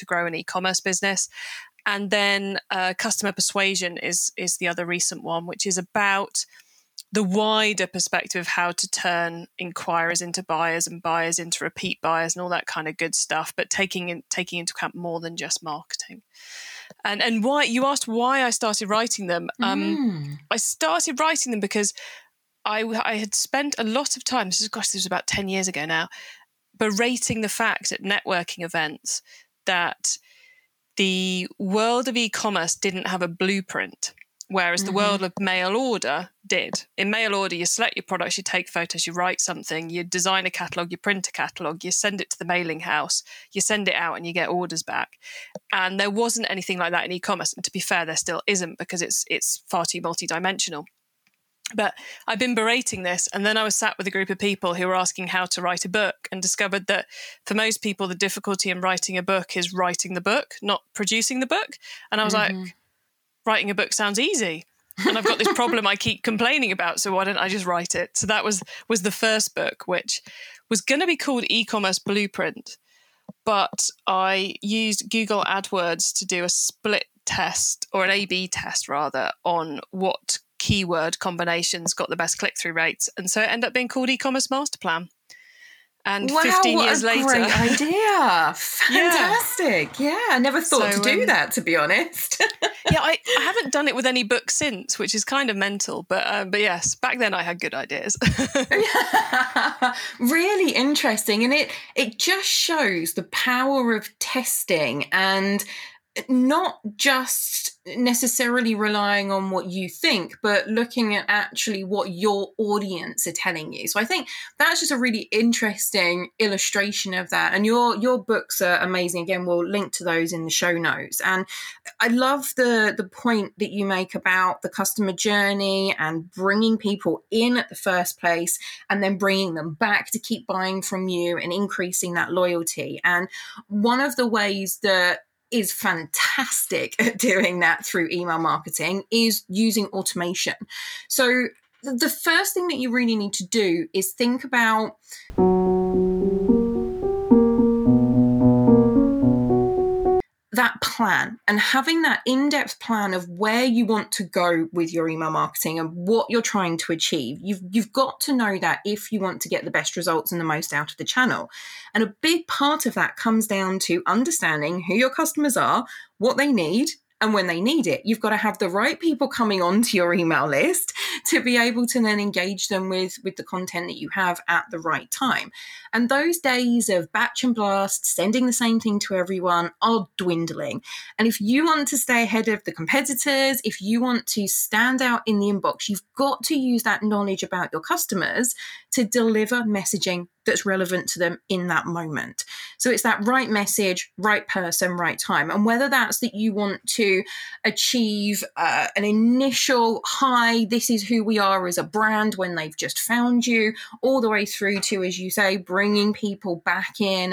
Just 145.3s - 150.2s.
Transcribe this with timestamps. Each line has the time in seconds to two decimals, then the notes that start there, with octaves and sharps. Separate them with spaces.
145.38 F#3
145.66 F#4
145.94 F#3
146.21 G3
146.48 A#3
146.75 F#4
147.02 G4
147.31 A#3
147.58 A#3
147.85 B2
148.13 B2
148.40 B2
148.67 A#3
148.95 C#4
149.22 B2
149.50 F#4
149.77 F#4
150.05 F#4